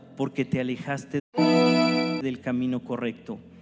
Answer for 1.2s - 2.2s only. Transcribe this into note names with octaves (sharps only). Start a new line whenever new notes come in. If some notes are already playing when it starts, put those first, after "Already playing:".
F3 B3 D#4 E5 A5 D7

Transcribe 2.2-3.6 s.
del camino correcto,